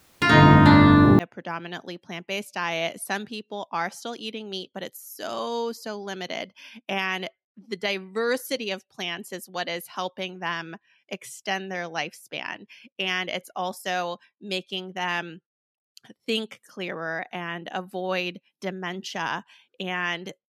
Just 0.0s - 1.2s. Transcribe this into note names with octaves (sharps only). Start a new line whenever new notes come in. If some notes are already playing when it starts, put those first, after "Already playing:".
F4
G1 F2 D3 A3 D#4
D4
A#2 G3